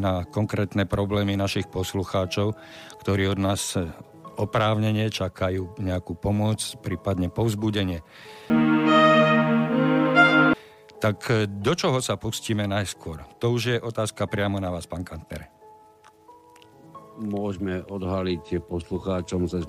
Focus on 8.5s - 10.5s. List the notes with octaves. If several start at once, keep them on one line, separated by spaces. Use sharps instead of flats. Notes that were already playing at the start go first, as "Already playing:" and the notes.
Already playing: D#3 A#3
D#5
D#3 C4
F5